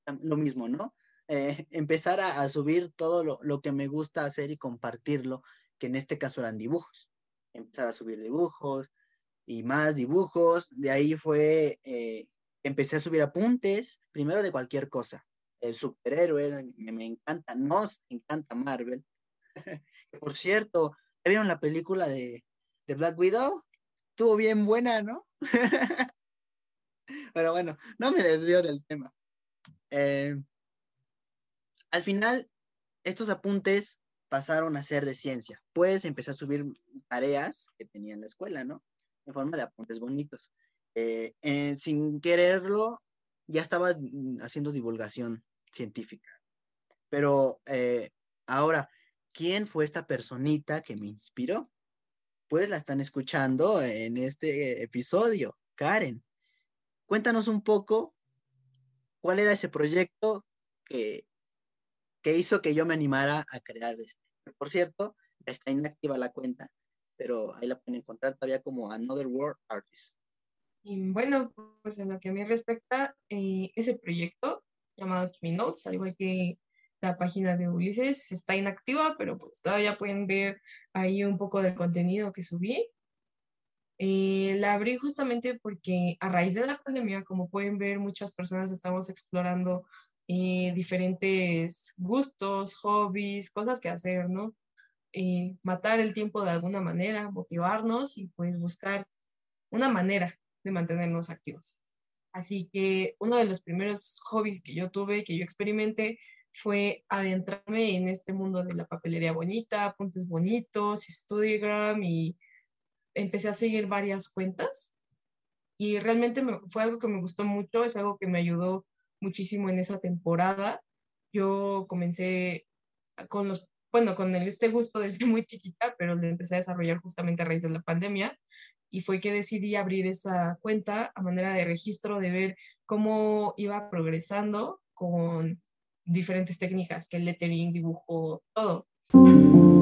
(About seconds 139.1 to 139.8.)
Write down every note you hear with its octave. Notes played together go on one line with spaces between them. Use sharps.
F#2 C4
D3
F3